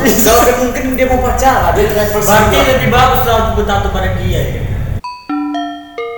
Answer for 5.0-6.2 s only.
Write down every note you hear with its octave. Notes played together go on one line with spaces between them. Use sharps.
B5
D4
F5
A#4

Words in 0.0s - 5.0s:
Kalau kan mungkin dia mau pacaran. Dia travel Berarti lebih bagus lah aku bertato pada dia ya.